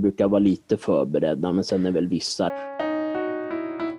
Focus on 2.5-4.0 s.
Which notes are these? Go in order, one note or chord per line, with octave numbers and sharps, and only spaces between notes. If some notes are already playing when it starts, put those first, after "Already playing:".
Already playing: C#4
D#4
F#4
E4
E4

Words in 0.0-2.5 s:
brukar vara lite förberedda men sen är väl vissa